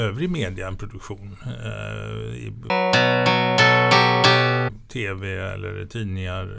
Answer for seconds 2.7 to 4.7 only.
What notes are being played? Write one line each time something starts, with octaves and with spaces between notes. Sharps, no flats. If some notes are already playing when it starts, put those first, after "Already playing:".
Already playing: F#3 B4
B2
F#3
B2 A4
F#3 G4
B2 G4